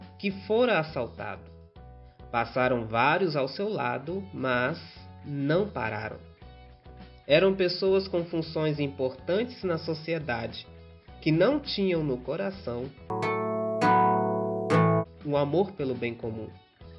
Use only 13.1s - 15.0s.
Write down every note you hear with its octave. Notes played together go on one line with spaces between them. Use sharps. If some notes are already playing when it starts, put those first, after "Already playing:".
Already playing: A2 F#3
A3 A4
A2 F#3 A3 B3 B4
A2 E3 A3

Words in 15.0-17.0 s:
o amor pelo bem comum.